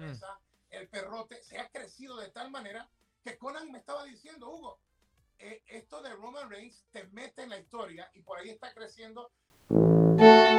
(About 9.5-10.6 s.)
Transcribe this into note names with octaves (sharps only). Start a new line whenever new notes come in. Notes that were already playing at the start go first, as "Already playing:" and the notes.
A1
A3 F#4 A4